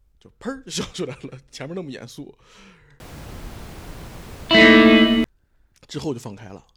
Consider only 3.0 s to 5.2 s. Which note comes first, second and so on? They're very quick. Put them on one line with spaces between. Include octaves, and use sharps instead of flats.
E4 A3 D#4 A#3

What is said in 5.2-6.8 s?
之后就放开了，